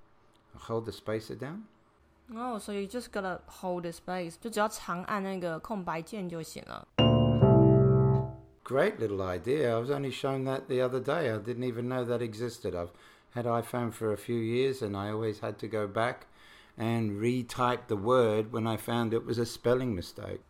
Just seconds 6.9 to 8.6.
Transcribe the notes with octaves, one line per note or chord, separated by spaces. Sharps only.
D2 A#2 F7
C2 A2 C3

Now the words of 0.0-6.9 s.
I hold the spacer down. 哦、所以 just gotta hold the space，就只要长按那个空白键就行了。